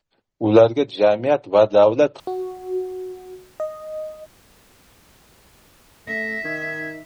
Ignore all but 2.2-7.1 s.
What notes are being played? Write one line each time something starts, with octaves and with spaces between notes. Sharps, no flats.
F#4
D#5
A3 E5 A#6
D#3 D#4 G#6